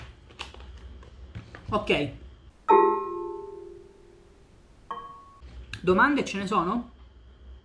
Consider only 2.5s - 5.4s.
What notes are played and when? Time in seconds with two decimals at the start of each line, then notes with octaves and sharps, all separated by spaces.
2.69 F4 G4 G#4 A5 E6
4.91 C#6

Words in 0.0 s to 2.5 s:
Ok.